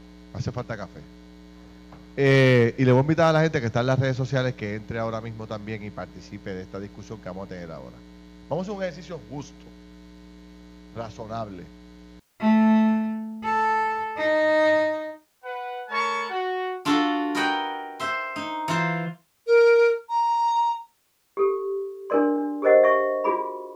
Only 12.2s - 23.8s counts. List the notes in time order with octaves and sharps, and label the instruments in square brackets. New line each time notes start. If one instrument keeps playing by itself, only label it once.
[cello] A3
A4
D#4
[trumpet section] B4 F#5
A3 A#4 C#5 A5 B5 C#6
F#4
[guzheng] D4 F4 F#4 A4
A#4 B4 C#5 D#5 F#5 G5
C5 E5 C6
D#4
E3 F4 C5
[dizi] A#4
A#5
[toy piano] G4 A4
D4 G#4 A#4 D5 C6
D4
G4 G#4 A#4 C5 D#5 F#5
E5 C#6
F4 F#4 G#4 B5